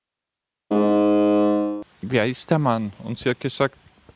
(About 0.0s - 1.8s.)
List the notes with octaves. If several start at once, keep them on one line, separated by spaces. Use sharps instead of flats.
G#2